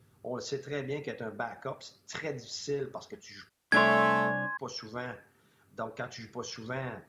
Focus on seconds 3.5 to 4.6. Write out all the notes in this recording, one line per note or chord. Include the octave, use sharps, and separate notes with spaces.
C2 A3 D4 C#5 G#5 C6 G#6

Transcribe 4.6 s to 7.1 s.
pas souvent. Donc, quand tu joues pas souvent,